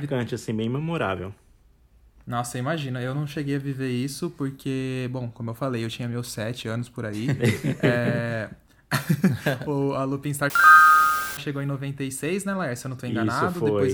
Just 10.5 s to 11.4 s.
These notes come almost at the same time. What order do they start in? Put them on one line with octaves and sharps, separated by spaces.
F6 G6 D#6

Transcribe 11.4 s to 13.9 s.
chegou em 96, né, Laércio? Se eu não tô enganado. Depois